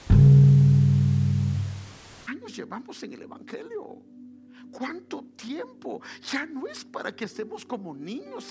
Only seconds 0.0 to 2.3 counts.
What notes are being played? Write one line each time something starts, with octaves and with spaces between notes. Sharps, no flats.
G2 C#3